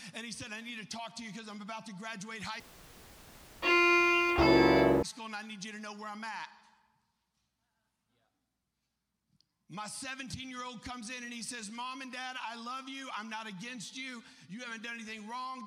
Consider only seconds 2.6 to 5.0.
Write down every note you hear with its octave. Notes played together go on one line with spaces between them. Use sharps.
F4
C#2 A#2 F#3 E4 A4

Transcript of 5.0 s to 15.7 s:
school and I need you to know where I'm at. My 17 year old comes in and he says, Mom and Dad, I love you. I'm not against you. You haven't done anything wrong.